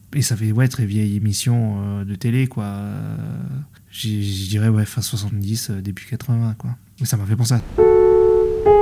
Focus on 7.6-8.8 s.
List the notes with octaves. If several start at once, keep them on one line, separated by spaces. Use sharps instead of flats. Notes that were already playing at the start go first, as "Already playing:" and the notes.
F#4 A4
G#4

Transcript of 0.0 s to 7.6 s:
et ça fait ouais très vieille émission de télé quoi. Je dirais ouais fin 70 euh, début 80 quoi et ça m'a fait penser à